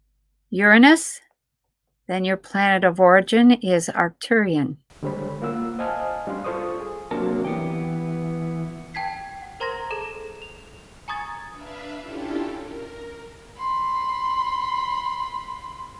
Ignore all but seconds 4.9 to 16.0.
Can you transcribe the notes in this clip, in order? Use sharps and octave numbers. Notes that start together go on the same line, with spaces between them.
D3 G3 G#3 C5 C#5 B5
A#3 F4 F#5 E6
C5 D#5 F5 G#5 A5 F6
G3 C#4 D4 F5 C6
F4 A4 C5 C#6 D#6
G#4
C3 F#3 A#3 D4 A#4 A5
E3 B3 G4
G5 A5 G#6 B6 C7
F#5
A#4 C5 A#5 C6 G#6 A#6
G#4 A4 A5
F7
G#5 A#5 C#6 D#6 G#6 A6
D4 B4 E5 F5
C#4 D4 E4 F4 G4 A4
A#4
B5 C6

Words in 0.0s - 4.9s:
Uranus, then your planet of origin is Arcturian,